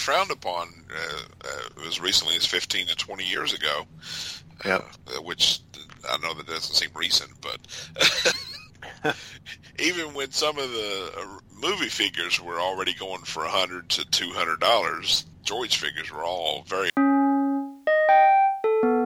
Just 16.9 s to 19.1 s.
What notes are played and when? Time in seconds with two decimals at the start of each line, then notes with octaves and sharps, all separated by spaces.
16.97 C#4
17.87 D#5
18.09 G5
18.64 A4
18.83 B3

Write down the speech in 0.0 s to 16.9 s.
frowned upon uh, uh, as recently as fifteen to twenty years ago. Yeah, Uh, which I know that doesn't seem recent, but even when some of the uh, movie figures were already going for a hundred to two hundred dollars, George figures were all very